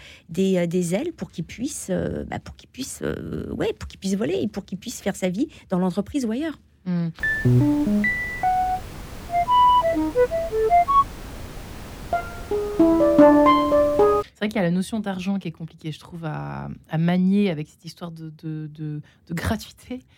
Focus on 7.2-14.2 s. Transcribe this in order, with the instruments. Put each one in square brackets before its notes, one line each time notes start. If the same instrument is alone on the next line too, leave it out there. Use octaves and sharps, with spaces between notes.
[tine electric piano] A6
B2
D4
G#3
B6
F#5
[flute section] F5
B5
E5
D#4
B4
E5
A4
F5
C#6
[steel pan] F5
G#4
E4
D5
D4
C6
D5
G#4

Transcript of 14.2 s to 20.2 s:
C'est vrai qu'il y a la notion d'argent qui est compliquée, je trouve, à, à manier avec cette histoire de, de, de- de gratuité.